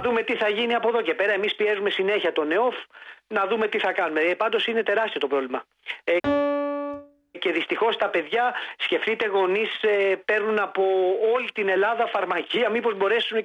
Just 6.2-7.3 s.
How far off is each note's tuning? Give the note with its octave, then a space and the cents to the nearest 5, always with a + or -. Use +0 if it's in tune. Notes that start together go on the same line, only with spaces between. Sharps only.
D4 -40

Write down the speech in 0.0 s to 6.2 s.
δούμε τι θα γίνει από εδώ και πέρα. Εμείς πιέζουμε συνέχεια τον ΕΟΦ να δούμε τι θα κάνουμε. Ε, Πάντως είναι τεράστιο το πρόβλημα. Ε,